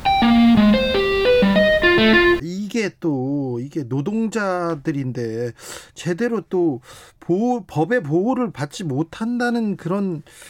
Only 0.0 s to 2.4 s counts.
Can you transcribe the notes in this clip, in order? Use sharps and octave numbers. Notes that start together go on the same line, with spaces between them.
G5
A#3
G#3
C5
G4
B4
G3
D#5
F4
A3
F4